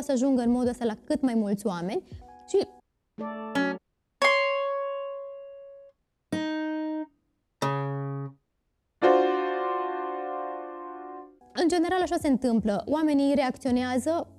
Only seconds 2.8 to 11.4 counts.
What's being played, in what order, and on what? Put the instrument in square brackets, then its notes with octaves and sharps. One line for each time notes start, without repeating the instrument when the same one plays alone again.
[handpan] A3 A4 D5
[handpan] F#3 [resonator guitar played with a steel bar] C#4
[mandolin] C#5 C6
[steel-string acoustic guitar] D#4
[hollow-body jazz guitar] C#3
[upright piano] D4 F4 F#4 C5